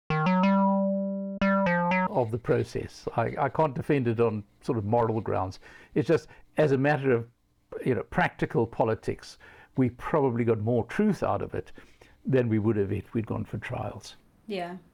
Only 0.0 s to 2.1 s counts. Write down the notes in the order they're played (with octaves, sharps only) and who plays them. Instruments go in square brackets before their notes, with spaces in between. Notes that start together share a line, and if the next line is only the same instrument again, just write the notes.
[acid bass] D#3
F#3
G3
G3
F3
F#3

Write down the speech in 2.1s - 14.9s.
of the process. I, I can't defend it on sort of moral grounds. It's just as a matter of, you know, practical politics, we probably got more truth out of it than we would have if we'd gone for trials. Yeah